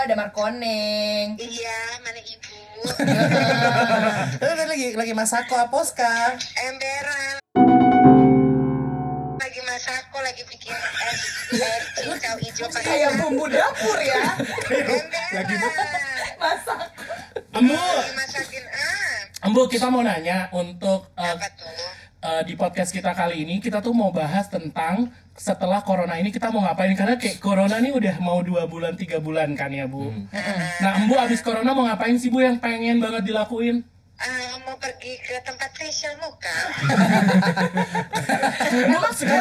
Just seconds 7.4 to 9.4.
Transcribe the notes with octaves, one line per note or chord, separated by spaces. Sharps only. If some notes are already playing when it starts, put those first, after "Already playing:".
C2 C3 G3 B3 E4 F#5
F#5
F#5
F#5
D2 C3 G3 C4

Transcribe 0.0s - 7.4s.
ada Markoneng. Iya, mana ibu? Bu. Lu udah lagi lagi masako aposka. Emberan